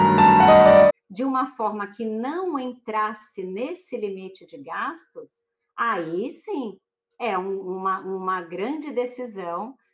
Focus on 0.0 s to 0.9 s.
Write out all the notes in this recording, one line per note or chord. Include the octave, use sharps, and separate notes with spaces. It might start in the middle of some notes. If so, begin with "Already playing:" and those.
Already playing: G2 D#3 F#3 A3 A#5
A5
F#5
D#5
D5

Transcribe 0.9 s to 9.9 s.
de uma forma que não entrasse nesse limite de gastos, aí sim é um, uma, uma grande decisão